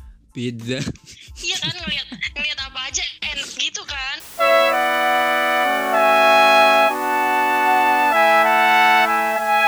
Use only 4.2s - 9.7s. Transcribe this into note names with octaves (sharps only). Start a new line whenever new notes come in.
B3 E4 C#5 E5
D5 F#5
A3 C#4 F#4
E5 G#5
B3 D4 F#4 F#5 A5
A3 E4 E5 G#5
F#5 A5
E5 G#5
A3 E5 G#5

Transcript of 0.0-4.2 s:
Pizza. Iya kan ngeliat ngeliat apa aja enak gitu kan.